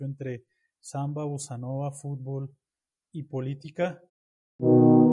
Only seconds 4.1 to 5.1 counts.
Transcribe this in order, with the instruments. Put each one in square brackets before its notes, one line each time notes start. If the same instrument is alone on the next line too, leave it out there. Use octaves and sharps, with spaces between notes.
[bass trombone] B2 [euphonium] D#3